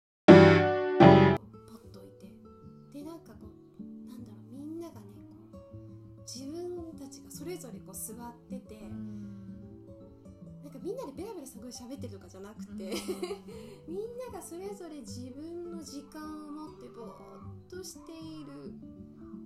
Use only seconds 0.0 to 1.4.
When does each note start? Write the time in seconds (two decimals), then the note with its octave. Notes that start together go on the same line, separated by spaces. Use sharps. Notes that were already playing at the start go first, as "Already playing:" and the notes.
0.28 G2 E3 G3 D4 F#4
1.00 F#2 C#3 G3 E4 G4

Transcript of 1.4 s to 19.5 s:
ポッと置いてでなんかこうなんだろうみんながねこう自分たちがそれぞれこう座ってて。なんかみんなでベラベラすごい喋ってるとかじゃなくて、みんながそれぞれ自分の時間を持ってぼーっとしている